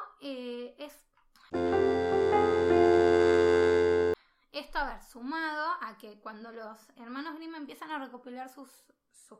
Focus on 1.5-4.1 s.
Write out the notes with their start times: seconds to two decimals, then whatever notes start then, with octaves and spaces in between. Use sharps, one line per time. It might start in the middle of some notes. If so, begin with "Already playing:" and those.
1.53 F2 F4
1.72 G4
2.12 G4
2.32 G#4
2.70 F4